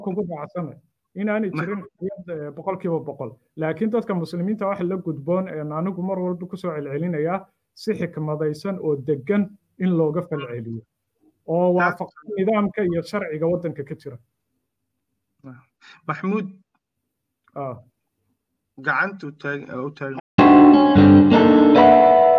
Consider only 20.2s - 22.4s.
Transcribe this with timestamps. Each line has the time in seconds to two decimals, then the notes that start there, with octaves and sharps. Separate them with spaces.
20.39 A3 D4 D#4 F#4 G4 C5
20.74 C#4
20.95 G2 D3 G3 C4
21.31 A#3 D4 D#4 A4
21.75 B4 D5 E5 F#5 A5 B5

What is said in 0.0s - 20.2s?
kugu raacsanay inaanay jirin boqolkiiba boqol laakiin dadka muslimiinta waxa la gudboon een anigu mar walba ku soo celcelinayaa si xikmadaysan oo degan in looga falceliyo oo waafaqsan nidaamka iyo sharciga waddanka ka jira maxmuud Taagan